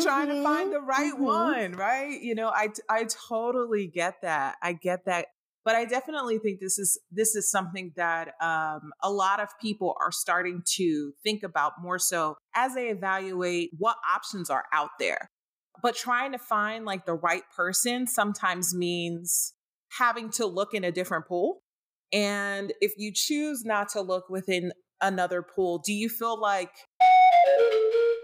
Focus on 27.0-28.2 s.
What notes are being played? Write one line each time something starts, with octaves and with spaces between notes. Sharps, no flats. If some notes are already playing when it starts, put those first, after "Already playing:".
Already playing: F#5
F5
C#5
A#4
A4
A#4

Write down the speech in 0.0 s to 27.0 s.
trying to find mm-hmm, the right mm-hmm. one, right? You know, I I totally get that. I get that. But I definitely think this is this is something that um, a lot of people are starting to think about more so as they evaluate what options are out there but trying to find like the right person sometimes means having to look in a different pool. And if you choose not to look within another pool, do you feel like